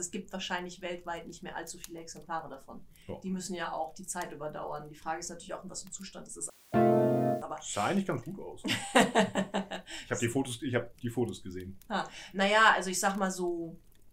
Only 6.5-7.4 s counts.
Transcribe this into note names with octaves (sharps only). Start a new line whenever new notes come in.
G#2 C3 A3 A#3 F4 D#5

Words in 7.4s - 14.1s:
Aber Sah eigentlich ganz gut aus. Ich habe die Fotos, ich habe die Fotos gesehen. naja, also ich sag mal so